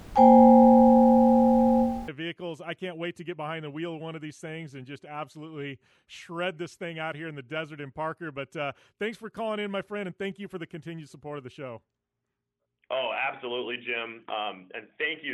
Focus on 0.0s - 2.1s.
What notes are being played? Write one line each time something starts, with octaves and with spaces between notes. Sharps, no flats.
A#3 C5 G5 G#5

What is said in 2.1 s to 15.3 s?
of vehicles. I can't wait to get behind the wheel of one of these things and just absolutely shred this thing out here in the desert in Parker. But uh, thanks for calling in, my friend, and thank you for the continued support of the show. Oh, absolutely, Jim. Um, and thank you